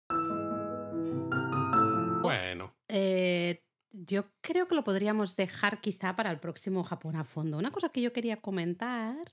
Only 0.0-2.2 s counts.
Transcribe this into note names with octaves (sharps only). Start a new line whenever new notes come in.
E3 E6
G#3
G#3
B3
E3
C3
C3 F6
C3 D#6
A2 E6
F3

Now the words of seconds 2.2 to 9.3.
Bueno. Eh, yo creo que lo podríamos dejar quizá para el próximo Japón a fondo. Una cosa que yo quería comentar.